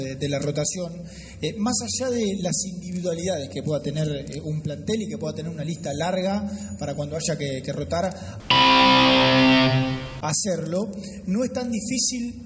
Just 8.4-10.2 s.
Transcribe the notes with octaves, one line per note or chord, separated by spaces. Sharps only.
C3 B5